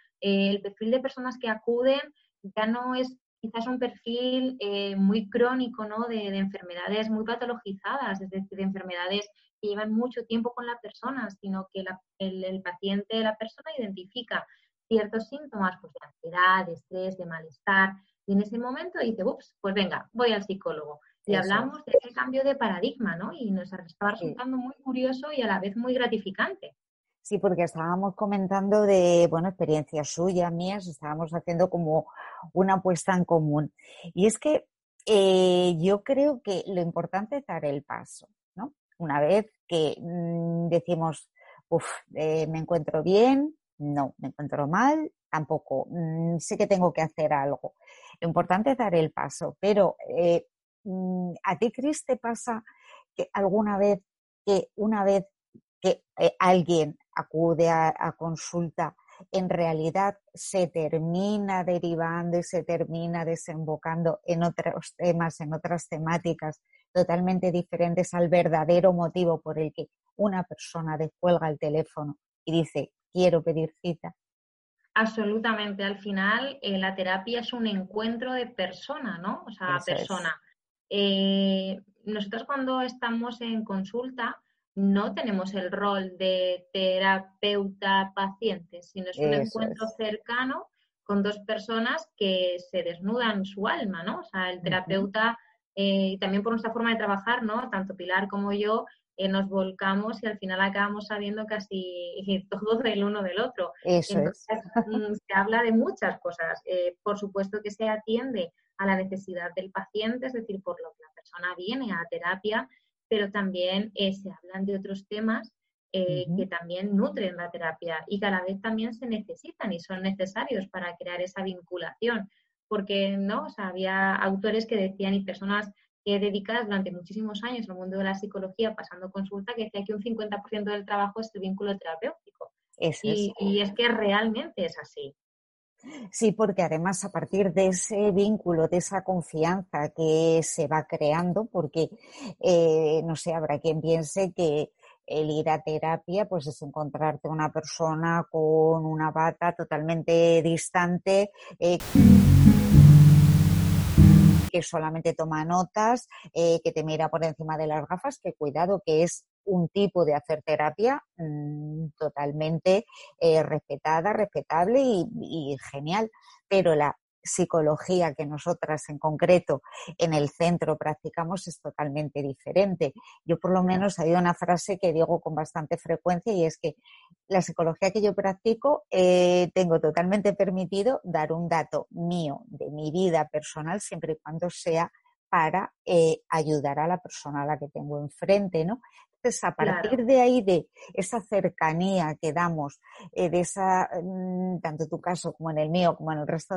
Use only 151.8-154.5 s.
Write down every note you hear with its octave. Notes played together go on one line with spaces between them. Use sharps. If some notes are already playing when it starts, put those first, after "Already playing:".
F1 G3 A#3 B3
F#1
G#3 B3
G1 E2 D3
E2 G2 D#3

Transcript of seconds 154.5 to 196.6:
que solamente toma notas, eh, que te mira por encima de las gafas, que cuidado, que es un tipo de hacer terapia mm, totalmente respetada, respetable y, y, genial. Pero la psicología que nosotras en concreto en el centro practicamos es totalmente diferente. Yo por lo menos hay una frase que digo con bastante frecuencia y es que la psicología que yo practico eh, tengo totalmente permitido dar un dato mío de mi vida personal siempre y cuando sea para eh, ayudar a la persona a la que tengo enfrente, ¿no? Entonces, a partir de ahí, de esa cercanía que damos, eh, de esa, mm, tanto tu caso como en el mío, como en el resto